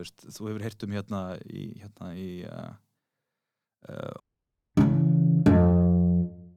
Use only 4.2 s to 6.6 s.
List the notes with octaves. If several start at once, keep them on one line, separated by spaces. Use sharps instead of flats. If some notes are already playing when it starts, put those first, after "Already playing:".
C#3 E3
F2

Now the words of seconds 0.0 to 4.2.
veist, þú hefur heyrt um hérna í, hérna í uh, uh,